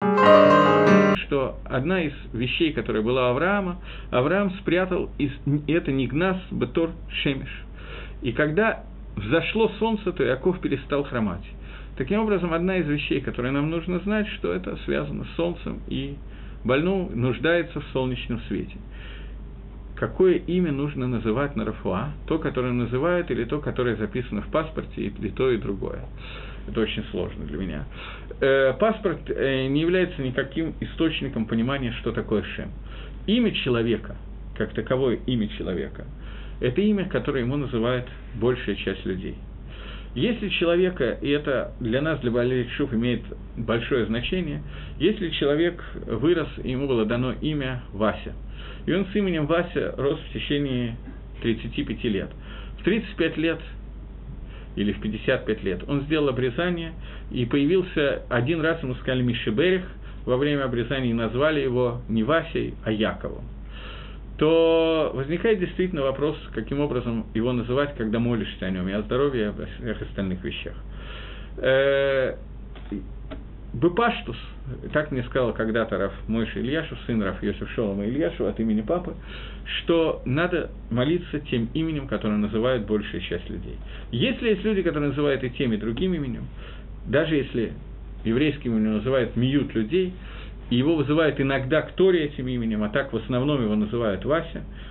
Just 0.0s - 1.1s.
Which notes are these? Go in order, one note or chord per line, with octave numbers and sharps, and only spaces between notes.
G3 G#4
C5
G2 D#5
D5
D#3
C5
G2 G#4
G3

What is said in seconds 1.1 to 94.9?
что одна из вещей, которая была у Авраама, Авраам спрятал, из, это Нигнас Бетор Шемиш. И когда взошло солнце, то Яков перестал хромать. Таким образом, одна из вещей, которые нам нужно знать, что это связано с солнцем, и больной нуждается в солнечном свете. Какое имя нужно называть на Рафуа? То, которое называют, или то, которое записано в паспорте, или то, и другое. Это очень сложно для меня. Э, паспорт э, не является никаким источником понимания, что такое Шем. Имя человека, как таковое имя человека, это имя, которое ему называет большая часть людей. Если человека, и это для нас, для Балейшуф, имеет большое значение, если человек вырос, и ему было дано имя Вася, и он с именем Вася рос в течение 35 лет. В 35 лет или в 55 лет, он сделал обрезание, и появился один раз, ему сказали Мишеберих, во время обрезания назвали его не Васей, а Яковом, то возникает действительно вопрос, каким образом его называть, когда молишься о нем, и о здоровье, и о всех остальных вещах. Э, Бепаштус, так мне сказал когда-то Раф Мойша Ильяшу, сын Раф Йосиф Шолома Ильяшу от имени папы, что надо молиться тем именем, которое называют большая часть людей. Если есть люди, которые называют и тем, и другим именем, даже если еврейским именем называют миют людей, его вызывают иногда к Торе этим именем, а так в основном его называют Вася,